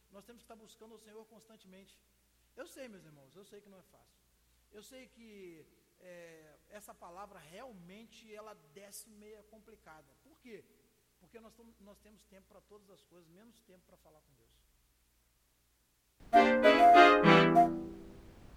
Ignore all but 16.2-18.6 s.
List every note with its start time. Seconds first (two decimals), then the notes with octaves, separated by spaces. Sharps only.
16.33 A#3 D4 G4 C5 F5
16.64 C#4 E4 G#4 B4 D#5
16.79 F5
16.94 D4 F4 G#4 C5 D#5
17.24 E3 G3 B3 E4
17.55 F5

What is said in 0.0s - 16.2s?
Nós temos que estar buscando o Senhor constantemente. Eu sei, meus irmãos, eu sei que não é fácil. Eu sei que é, essa palavra realmente ela desce meia complicada. Por quê? Porque nós, nós temos tempo para todas as coisas, menos tempo para falar com Deus.